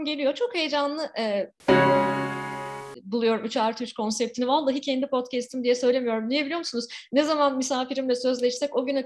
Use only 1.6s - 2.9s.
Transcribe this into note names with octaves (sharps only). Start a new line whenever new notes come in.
C#3 G#3 C#4 F#4 C#5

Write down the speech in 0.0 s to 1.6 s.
geliyor. Çok heyecanlı e,